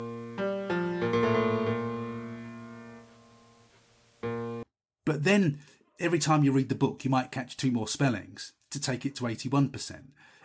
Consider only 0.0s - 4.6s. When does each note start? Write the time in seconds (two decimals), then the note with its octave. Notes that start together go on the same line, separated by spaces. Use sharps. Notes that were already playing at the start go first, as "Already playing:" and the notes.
Already playing: A#2
0.38 G3
0.70 F3
1.02 A#2
1.13 A#2
1.23 A2
1.34 A2
1.66 A#2
4.23 A#2